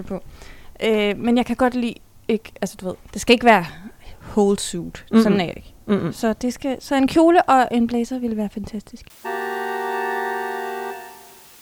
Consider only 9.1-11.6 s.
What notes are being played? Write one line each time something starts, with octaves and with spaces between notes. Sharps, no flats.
A#3 F#4 G4 A5 A#5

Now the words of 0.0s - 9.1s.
på. Øh, men jeg kan godt lide, ikke, altså du ved, det skal ikke være whole suit. Mm-hmm. Sådan er jeg ikke. Mm-mm. Så, det skal, så en kjole og en blazer ville være fantastisk.